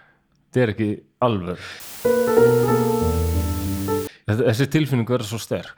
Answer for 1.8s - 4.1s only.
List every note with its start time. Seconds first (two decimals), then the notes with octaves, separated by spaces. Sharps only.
2.05 A#3 B4
2.27 A4
2.37 B2 A#4
2.63 G#4
2.68 A#3 A4
3.01 E2
3.33 G2
3.65 G2
3.88 A4